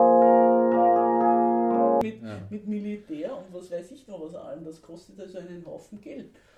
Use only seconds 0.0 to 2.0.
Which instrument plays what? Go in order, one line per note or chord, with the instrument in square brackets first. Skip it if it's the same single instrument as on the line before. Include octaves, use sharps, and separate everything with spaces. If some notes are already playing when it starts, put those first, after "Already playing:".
Already playing: [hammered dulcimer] A#2 F3 A#3 G#4
A#4
A#2 A#3 A#4
G#4
G#4
C#3 G#3